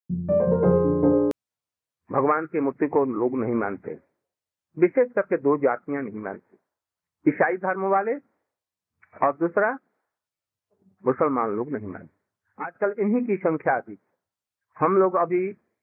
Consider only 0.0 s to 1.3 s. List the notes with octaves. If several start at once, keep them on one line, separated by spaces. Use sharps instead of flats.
F2
G#3 D5
C5
F2 A#4
F2 G#4 C5
D3
D4 G#4 C5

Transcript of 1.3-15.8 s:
भगवान की मूर्ति को लोग नहीं मानते। विशेष करके दो जातियाँ नहीं मानती। ईसाई धर्म वाले और दूसरा मुसलमान लोग नहीं मानते। आजकल इन्हीं की संख्या अधिक हम लोग अभी